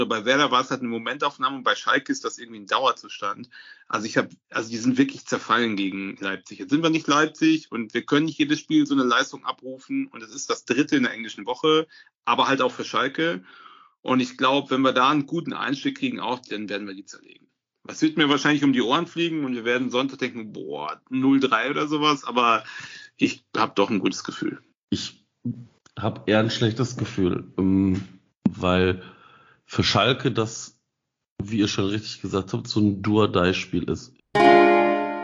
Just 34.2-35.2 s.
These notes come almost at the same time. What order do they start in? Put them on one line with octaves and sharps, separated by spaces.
G#3 F4 D4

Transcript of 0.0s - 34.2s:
Nur bei Werder war es halt eine Momentaufnahme und bei Schalke ist das irgendwie ein Dauerzustand. Also ich habe, also die sind wirklich zerfallen gegen Leipzig. Jetzt sind wir nicht Leipzig und wir können nicht jedes Spiel so eine Leistung abrufen und es ist das dritte in der englischen Woche, aber halt auch für Schalke. Und ich glaube, wenn wir da einen guten Einstieg kriegen, auch, dann werden wir die zerlegen. Das wird mir wahrscheinlich um die Ohren fliegen und wir werden Sonntag denken, boah, 0-3 oder sowas, aber ich habe doch ein gutes Gefühl. Ich habe eher ein schlechtes Gefühl, ähm, weil für Schalke das, wie ihr schon richtig gesagt habt, so ein Dur-Die-Spiel ist.